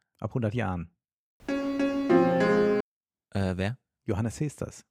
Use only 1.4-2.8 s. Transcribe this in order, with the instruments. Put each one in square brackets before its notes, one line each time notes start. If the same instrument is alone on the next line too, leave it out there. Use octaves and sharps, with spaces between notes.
[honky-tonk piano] C#4
C#4
[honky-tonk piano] F3 [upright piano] C4
[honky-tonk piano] G#3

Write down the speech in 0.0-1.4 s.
Ab 100 Jahren.